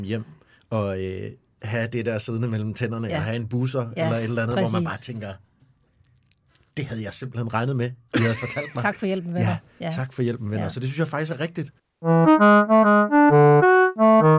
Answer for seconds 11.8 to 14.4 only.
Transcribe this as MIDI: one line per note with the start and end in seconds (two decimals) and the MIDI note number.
12.05 12.22 52
12.26 12.35 63
12.40 12.60 56
12.69 12.82 57
12.84 13.02 56
13.11 13.30 62
13.31 13.58 50
13.62 13.85 66
13.98 14.19 57
14.22 14.36 51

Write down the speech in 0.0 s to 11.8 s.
hjem, og... Øh, have det der siddende mellem tænderne, ja. Ja. og have en busser, Ja, ja, eller et eller andet, præcis. hvor man bare tænker, det havde jeg simpelthen regnet med, I havde fortalt mig. Tak for hjælpen, venner. Ja, Ja. tak for hjælpen, venner. Ja. Så det synes jeg faktisk er rigtigt.